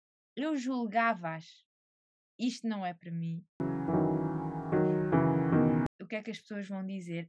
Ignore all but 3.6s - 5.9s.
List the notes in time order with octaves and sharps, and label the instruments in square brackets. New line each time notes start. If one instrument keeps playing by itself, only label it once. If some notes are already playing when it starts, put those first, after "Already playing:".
Already playing: [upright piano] C#3 E3 F#3
E3
D#3 F#3
D#3 F#3
C#3 E3
B2 D#3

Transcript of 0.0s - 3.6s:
eu julgava-as. Isto não é para mim.